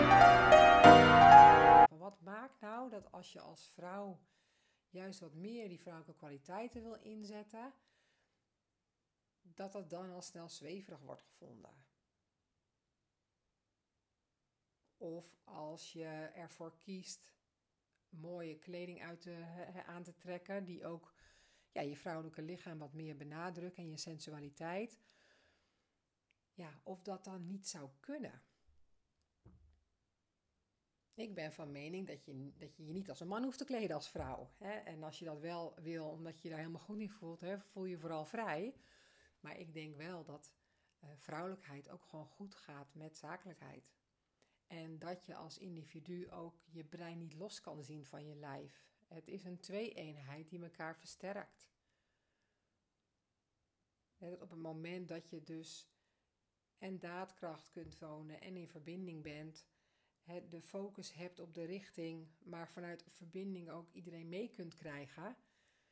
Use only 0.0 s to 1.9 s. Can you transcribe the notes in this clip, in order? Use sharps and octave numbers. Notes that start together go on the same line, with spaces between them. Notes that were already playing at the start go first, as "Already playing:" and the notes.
Already playing: C2 B2 B3 D4 D5
G5
F5
D#5
G2 D#3 B3 D#4 F5
G5
G#5